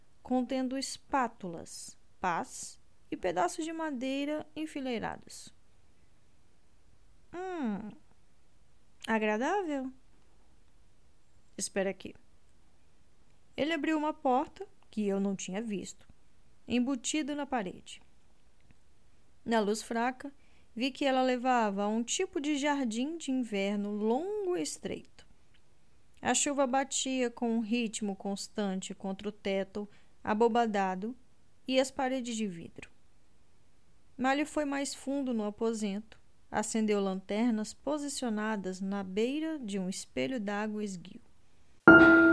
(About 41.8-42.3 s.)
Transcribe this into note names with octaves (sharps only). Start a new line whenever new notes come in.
E4 F6